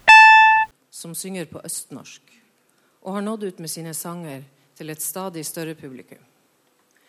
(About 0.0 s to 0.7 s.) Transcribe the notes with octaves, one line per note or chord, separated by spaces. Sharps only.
A5